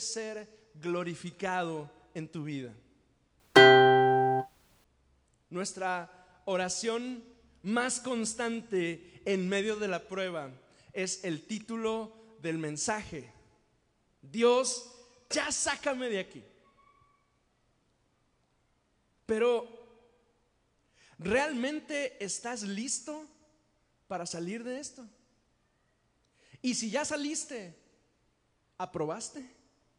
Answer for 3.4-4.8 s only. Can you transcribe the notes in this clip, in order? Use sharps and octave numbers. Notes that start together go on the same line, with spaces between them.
C3 G4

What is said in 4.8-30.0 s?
Nuestra oración más constante en medio de la prueba es el título del mensaje. Dios, ya sácame de aquí. Pero, ¿realmente estás listo para salir de esto? Y si ya saliste, ¿aprobaste?